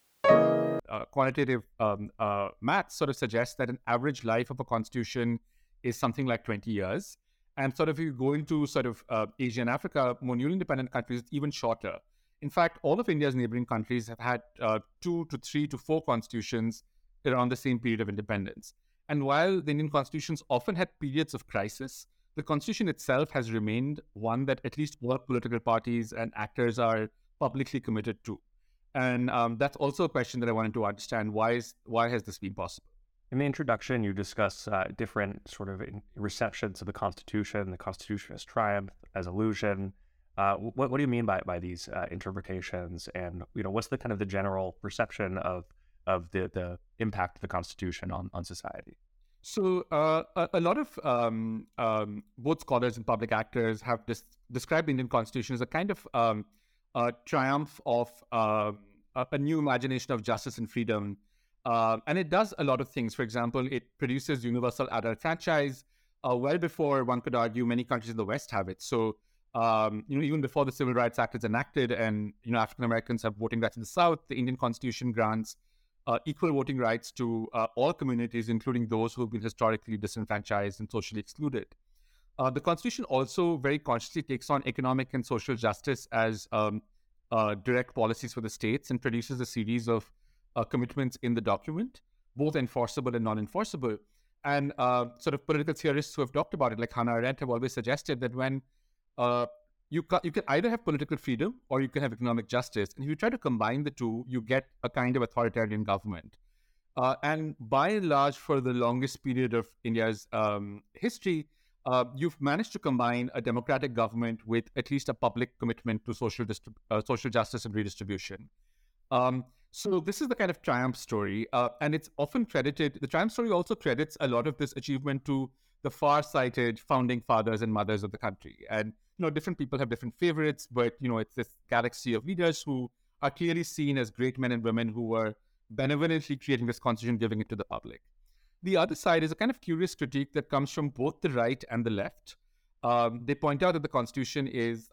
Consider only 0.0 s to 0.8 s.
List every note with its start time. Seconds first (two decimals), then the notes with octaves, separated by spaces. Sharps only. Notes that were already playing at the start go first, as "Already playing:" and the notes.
0.24 C#5
0.28 C#3 E3 A#3 D#5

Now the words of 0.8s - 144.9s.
uh, quantitative um, uh, maths sort of suggest that an average life of a constitution is something like 20 years. And sort of if you go into sort of uh, Asia and Africa, more newly independent countries, it's even shorter. In fact, all of India's neighboring countries have had uh, two to three to four constitutions around the same period of independence. And while the Indian constitutions often had periods of crisis, the constitution itself has remained one that at least all political parties and actors are publicly committed to. And um, that's also a question that I wanted to understand. Why is why has this been possible? In the introduction, you discuss uh, different sort of receptions of the Constitution. The Constitution as triumph, as illusion. Uh, what, what do you mean by, by these uh, interpretations? And you know, what's the kind of the general perception of of the, the impact of the Constitution on, on society? So uh, a, a, lot of um, um, both scholars and public actors have dis- described the Indian Constitution as a kind of a triumph of um, a, a, new imagination of justice and freedom uh, and it does a lot of things. For example, it produces universal adult franchise uh, well before one could argue many countries in the West have it. So, um, you know, even before the Civil Rights Act is enacted, and you know, African Americans have voting rights in the South, the Indian Constitution grants uh, equal voting rights to uh, all communities, including those who have been historically disenfranchised and socially excluded. Uh, the Constitution also very consciously takes on economic and social justice as um, uh, direct policies for the states and produces a series of uh, commitments in the document, both enforceable and non-enforceable. And uh, sort of political theorists who have talked about it, like Hannah Arendt, have always suggested that when uh, you ca- you can either have political freedom or you can have economic justice, and if you try to combine the two, you get a kind of authoritarian government. Uh, and by and large, for the longest period of India's um, history, uh, you've managed to combine a democratic government with at least a public commitment to social uh, social justice and redistribution. Um, so this is the kind of triumph story, uh, and it's often credited. The triumph story also credits a lot of this achievement to the far-sighted founding fathers and mothers of the country. And you know, different people have different favorites, but you know, it's this galaxy of leaders who are clearly seen as great men and women who were benevolently creating this constitution, giving it to the public. The other side is a kind of curious critique that comes from both the right and the left. Um, they point out that the Constitution is